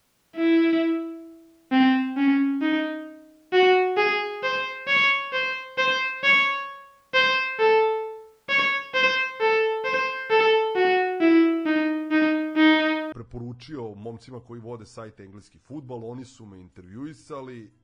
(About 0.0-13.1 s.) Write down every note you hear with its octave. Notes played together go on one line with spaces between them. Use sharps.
E4
C4
C#4
D#4
F#4
G#4
C5
C#5
C5
C5
C#5
C5
A4
C#5
C5
A4
C5
A4
F#4
E4
D#4
D#4
D#4